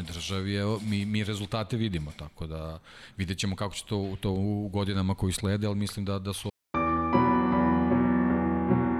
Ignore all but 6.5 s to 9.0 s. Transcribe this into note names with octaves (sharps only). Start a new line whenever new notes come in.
E2 D6
B2 F#3 B5
E2 B5
B2 F#3
E2
B2 F#3